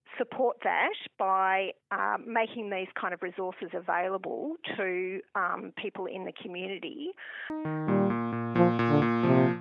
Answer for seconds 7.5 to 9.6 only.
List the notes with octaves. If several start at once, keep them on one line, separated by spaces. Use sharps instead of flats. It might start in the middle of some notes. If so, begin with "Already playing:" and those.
Already playing: D#4
D#3
A#2 G3
A#2
A#2
A#2 F3
A#2
D3
A#2
C3 F3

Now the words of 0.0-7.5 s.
support that by um, making these kind of resources available to um, people in the community.